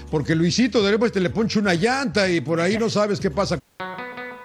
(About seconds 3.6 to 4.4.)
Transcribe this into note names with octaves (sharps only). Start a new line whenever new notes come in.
F#3
B3
B3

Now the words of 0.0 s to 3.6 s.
Porque Luisito de repente le ponche una llanta y por ahí no sabes qué pasa